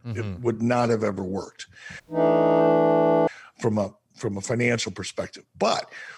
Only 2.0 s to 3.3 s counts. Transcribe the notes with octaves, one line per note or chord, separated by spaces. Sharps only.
E3 A3 D4 D#4